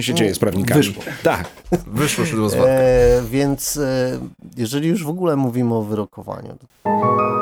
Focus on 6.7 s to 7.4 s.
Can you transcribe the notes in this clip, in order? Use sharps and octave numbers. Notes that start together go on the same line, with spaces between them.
G#3 A5
B2 C#6
D#6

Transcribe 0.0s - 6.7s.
się dzieje z prawnikami. Wyszło. Tak. Wyszło szydło z. E, więc e, jeżeli już w ogóle mówimy o wyrokowaniu, to